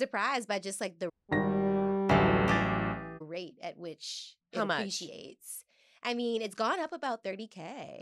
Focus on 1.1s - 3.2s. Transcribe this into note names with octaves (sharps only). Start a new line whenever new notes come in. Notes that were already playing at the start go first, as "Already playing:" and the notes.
G#1 G3 A#6
A1 D2 E3 F#3 A3
G4 G#4 D6 A6